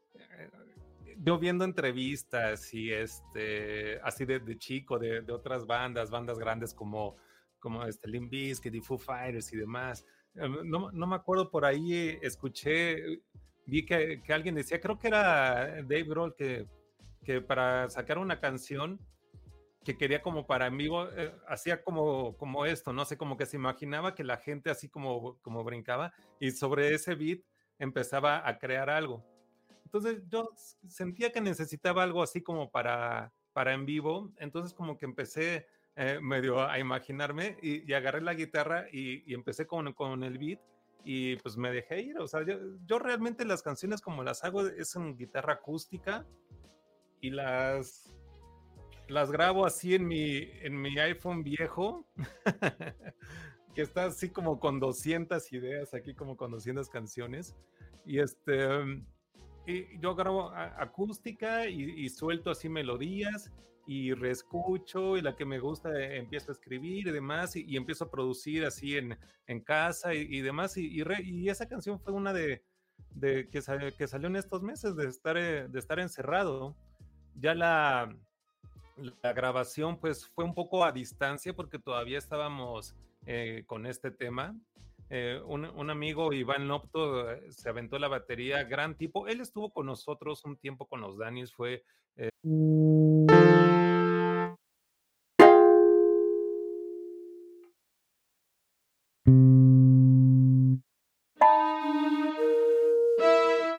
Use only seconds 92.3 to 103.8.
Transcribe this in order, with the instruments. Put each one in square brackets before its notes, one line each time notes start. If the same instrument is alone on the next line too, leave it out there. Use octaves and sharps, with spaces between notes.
[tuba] D#3
[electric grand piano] F3 A4
[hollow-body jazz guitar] F4 G#4 D#5 F5 G5
[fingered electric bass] C3
[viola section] D#4 [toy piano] D#5 A5 B5
[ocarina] D4
A#4
[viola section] E4 E5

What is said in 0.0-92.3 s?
eh, yo viendo entrevistas y este, así de, chico, de, otras bandas, bandas grandes como, como este Limp Bizkit Foo Fighters y demás. Eh, no, no, me acuerdo, por ahí escuché, vi que, que, alguien decía, creo que era Dave Grohl, que, que para sacar una canción que quería como para en vivo, eh, hacía como, como esto, no sé, como que se imaginaba que la gente así como, como brincaba y sobre ese beat empezaba a crear algo. Entonces yo sentía que necesitaba algo así como para, para en vivo, entonces como que empecé eh, medio a imaginarme y, agarré la guitarra y, empecé con, con el beat y pues me dejé ir, o sea, yo, yo realmente las canciones como las hago es en guitarra acústica y las las grabo así en mi, en mi iPhone viejo, que está así como con 200 ideas, aquí como con 200 canciones. Y este, y yo grabo acústica y, suelto así melodías y reescucho y la que me gusta eh, empiezo a escribir y demás y, empiezo a producir así en, en casa y, demás. Y, y, esa canción fue una de, de que, que salió en estos meses de estar, eh, de estar encerrado. Ya la, la grabación pues fue un poco a distancia porque todavía estábamos eh, con este tema. Eh, un, amigo, Iván Lopto, eh, se aventó la batería, gran tipo. Él estuvo con nosotros un tiempo con los Daniels, fue